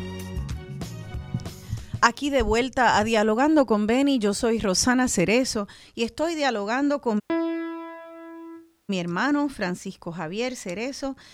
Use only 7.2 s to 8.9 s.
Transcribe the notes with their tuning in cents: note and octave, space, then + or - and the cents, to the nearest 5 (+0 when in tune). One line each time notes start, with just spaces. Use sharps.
E4 +5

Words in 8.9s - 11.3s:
mi hermano Francisco Javier Cerezo